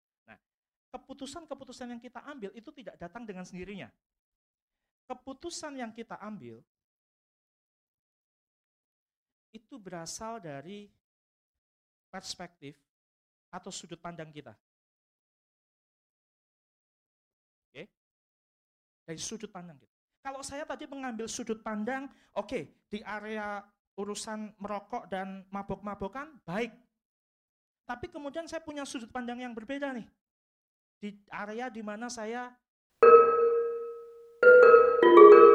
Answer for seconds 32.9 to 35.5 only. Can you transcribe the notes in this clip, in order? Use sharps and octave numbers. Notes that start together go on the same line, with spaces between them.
A#4
B4
A#4
F4
G#4
A#4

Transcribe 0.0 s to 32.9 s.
Nah, keputusan-keputusan yang kita ambil itu tidak datang dengan sendirinya. Keputusan yang kita ambil itu berasal dari perspektif atau sudut pandang kita. dari sudut pandang kita. Kalau saya tadi mengambil sudut pandang, oke, okay, di area urusan merokok dan mabok-mabokan, baik. Tapi kemudian saya punya sudut pandang yang berbeda nih. Di area di mana saya